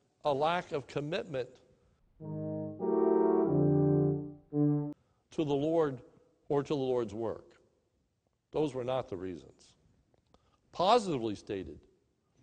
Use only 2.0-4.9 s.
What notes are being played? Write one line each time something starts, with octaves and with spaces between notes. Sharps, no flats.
G#2 D#3
F#3 A3 E4 F#4 G4 A#4
F2 D3 G4
D3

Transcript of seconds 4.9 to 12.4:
to the Lord or to the Lord's work. Those were not the reasons. Positively stated,